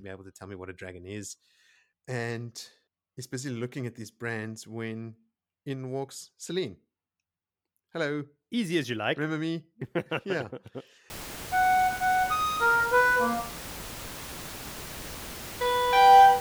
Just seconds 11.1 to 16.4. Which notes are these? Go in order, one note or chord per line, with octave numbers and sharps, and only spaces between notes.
F#5
F#5
D#6
A#4
B4
A#3
B4
G5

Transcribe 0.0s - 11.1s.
to be able to tell me what a dragon is. And he's busy looking at these brands when in walks Selene. Hello, Easy as you like. remember me? yeah.